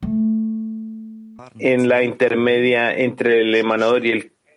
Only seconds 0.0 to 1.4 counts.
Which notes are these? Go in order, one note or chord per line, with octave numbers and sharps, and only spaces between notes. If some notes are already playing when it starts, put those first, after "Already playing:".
A3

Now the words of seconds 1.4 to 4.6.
en la intermedia entre el emanador y el